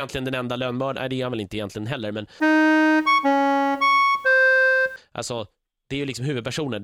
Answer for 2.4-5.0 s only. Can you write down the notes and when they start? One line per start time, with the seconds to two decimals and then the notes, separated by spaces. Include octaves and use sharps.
2.41 D#4
3.06 C#6
3.24 C#4
3.81 C#6
4.25 C5